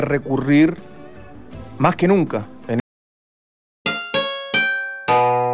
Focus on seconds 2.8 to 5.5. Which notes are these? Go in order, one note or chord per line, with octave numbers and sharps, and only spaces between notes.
F5
C#5
G5
B2